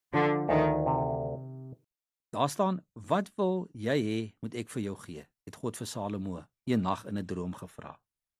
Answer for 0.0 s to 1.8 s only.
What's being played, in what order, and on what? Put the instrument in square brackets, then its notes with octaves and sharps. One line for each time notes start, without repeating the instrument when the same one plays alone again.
[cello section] D3 [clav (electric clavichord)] F3
[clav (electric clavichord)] D2 [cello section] D#3
[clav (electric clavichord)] C3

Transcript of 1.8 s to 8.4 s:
Daar staan: "Wat wil jy hê moet ek vir jou gee?" het God vir Salomo een nag in 'n droom gevra.